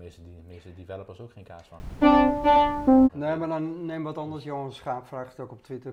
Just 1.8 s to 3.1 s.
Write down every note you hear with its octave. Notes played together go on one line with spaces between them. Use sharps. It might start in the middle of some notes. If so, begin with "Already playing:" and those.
C4 D4
D4
C4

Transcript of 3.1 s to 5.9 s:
Nee, maar dan neem wat anders. Johan Schaap vraagt het ook op Twitter.